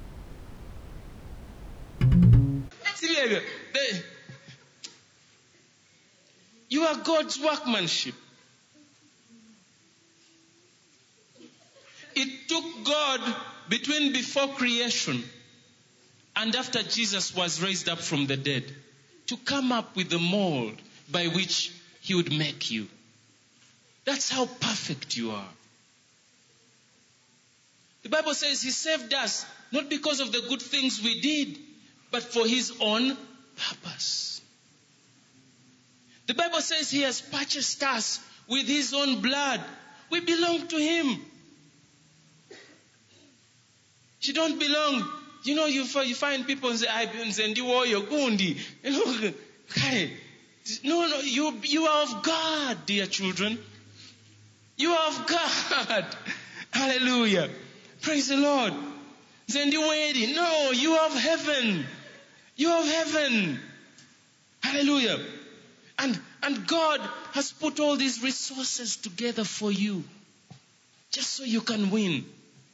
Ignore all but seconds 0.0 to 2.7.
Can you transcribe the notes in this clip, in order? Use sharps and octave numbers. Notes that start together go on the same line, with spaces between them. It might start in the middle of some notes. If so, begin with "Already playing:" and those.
C3
F3
A#2
C#3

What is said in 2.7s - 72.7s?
siri ebyo. You are God's workmanship. It took God between before creation and after Jesus was raised up from the dead to come up with the mold by which he would make you. That's how perfect you are. The Bible says he saved us not because of the good things we did, but for his own purpose. The Bible says he has purchased us with his own blood. We belong to him. You don't belong. You know, you, you find people say, I nze ndi woyo gundi. You know, hey, no, no, you, you are of God, dear children. You are of God. Hallelujah. Praise the Lord. Nze ndi weri. No, you of heaven. You of heaven. Hallelujah. And, and God has put all these resources together for you. Just so you can win.